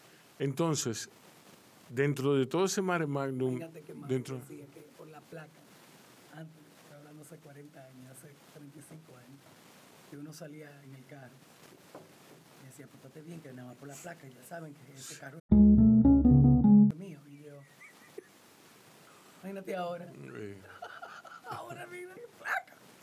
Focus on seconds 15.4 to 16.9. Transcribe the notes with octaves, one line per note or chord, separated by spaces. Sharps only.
C#2 G#3
B2 A3
C#2 C#4
B3
C#3
B3
C#3
G#3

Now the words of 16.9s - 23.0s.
es mío. Y yo, imagínate ahora. ahora mira mi placa.